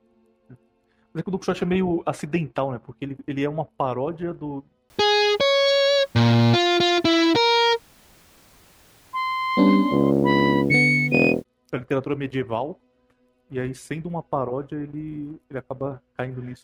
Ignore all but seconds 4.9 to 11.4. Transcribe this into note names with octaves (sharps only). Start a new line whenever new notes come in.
G#4
C#5
A#2
F4
F4
E4
A#4
C6
G3 B3 C#4 D4
C#2
B5
D3 B3 C#7
E1 D#7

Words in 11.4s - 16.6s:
da literatura medieval. E aí, sendo uma paródia, ele, ele acaba caindo nisso.